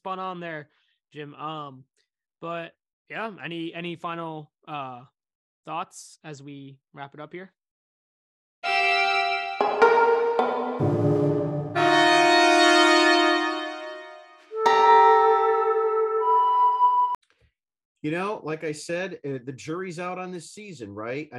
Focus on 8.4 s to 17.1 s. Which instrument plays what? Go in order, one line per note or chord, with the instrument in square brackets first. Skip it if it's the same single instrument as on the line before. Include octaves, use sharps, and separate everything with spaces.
[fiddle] G4 E6 [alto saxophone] F5
[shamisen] G#4
A#4
B3
[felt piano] A1 F3 [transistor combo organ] D3 [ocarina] G#4
[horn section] D#4 F4 F#4 D#5
[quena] A4
[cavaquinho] G4 A#5
[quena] B5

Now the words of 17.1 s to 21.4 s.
You know, like I said, uh, the jury's out on this season, right? I